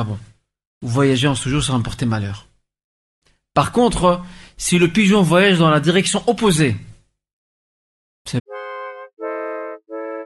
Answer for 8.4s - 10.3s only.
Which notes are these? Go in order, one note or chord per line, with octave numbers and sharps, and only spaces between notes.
G#4 C5 F#5 C6
E4 A4 C5 D#5
E4 A4 C#5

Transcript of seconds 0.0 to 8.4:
bon. Vous voyagez en ce jour, ça va porter malheur. Par contre, si le pigeon voyage dans la direction opposée, c'est